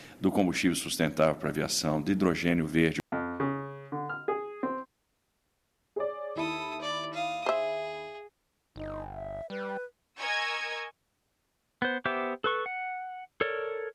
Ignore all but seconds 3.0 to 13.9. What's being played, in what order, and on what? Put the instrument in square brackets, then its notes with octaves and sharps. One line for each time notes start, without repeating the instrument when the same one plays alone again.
[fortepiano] F2
C#3
D3
F6
G#4
C4
[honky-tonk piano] G#4 C#5 D5
[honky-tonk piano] D#2 E4 [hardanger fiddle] A4 D#6
[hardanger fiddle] D5
F5 D#6
[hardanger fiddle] G#4 [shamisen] C5 E5
[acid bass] G1 [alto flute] D#4
[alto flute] E5
[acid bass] G3 [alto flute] B4
[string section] A#4 D#5 G#5 C#6 E6 G#6
[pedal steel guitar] B3 C5
B3 G4 C5 E5 D6
A4 B4 C#6
F#5
A4 A#4 C#5 D5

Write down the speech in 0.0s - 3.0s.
do combustível sustentável para aviação, do hidrogênio verde